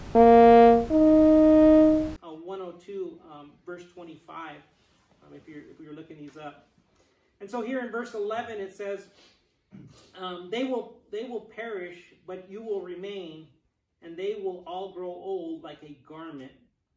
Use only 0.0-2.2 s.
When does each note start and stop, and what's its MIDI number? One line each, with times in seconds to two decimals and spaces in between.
0.16 0.82 58
0.91 2.13 63